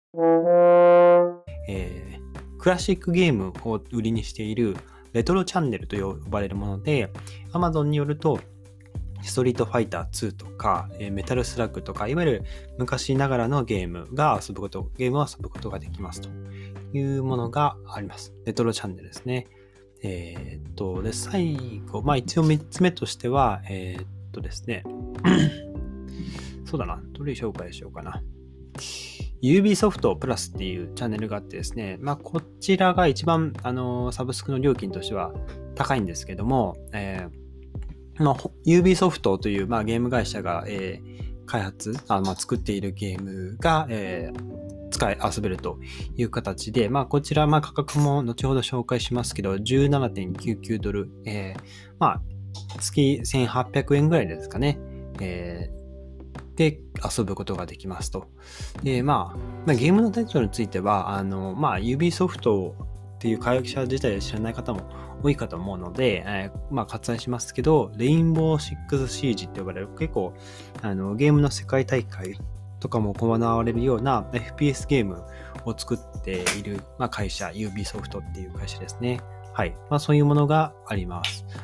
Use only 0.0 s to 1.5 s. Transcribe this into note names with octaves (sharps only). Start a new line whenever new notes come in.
E3
F3